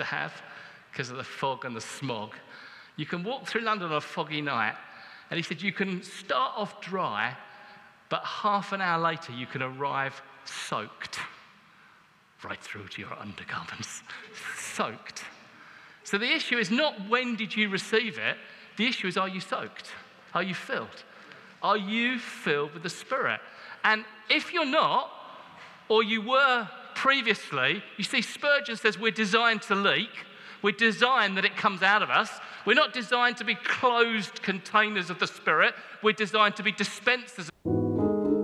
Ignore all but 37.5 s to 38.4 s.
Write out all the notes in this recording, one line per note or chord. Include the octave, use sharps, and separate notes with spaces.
G#2 E3 B3 F#4
G#3 D#4 A4
G#3 D#4 A4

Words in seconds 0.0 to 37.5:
to have because of the fog and the smog. You can walk through London on a foggy night, and he said, you can start off dry, but half an hour later, you can arrive soaked right through to your undergarments. soaked. So the issue is not when did you receive it, the issue is are you soaked? Are you filled? Are you filled with the Spirit? And if you're not, or you were previously, you see, Spurgeon says we're designed to leak. We're designed that it comes out of us. We're not designed to be closed containers of the Spirit. We're designed to be dispensers